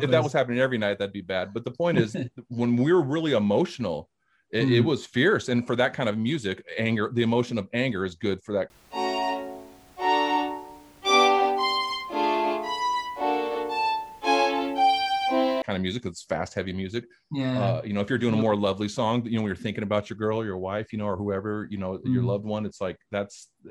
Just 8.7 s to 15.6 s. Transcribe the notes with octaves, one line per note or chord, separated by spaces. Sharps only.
A3 C#4 F#4 A#5
D4 F#4 A4 A#5
B3 D4 G4 D6
C6
A3 D4 F4 G#4
B5
A#3 D4 F#4 A4
A5
C#4 F4 A4 G#5
G5
C4 E4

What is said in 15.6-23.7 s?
kind of music. It's fast, heavy music yeah. uh, you know, if you're doing a more lovely song, you know, when you're thinking about your girl, your wife, you know, or whoever, you know, your Mhm. loved one, it's like that's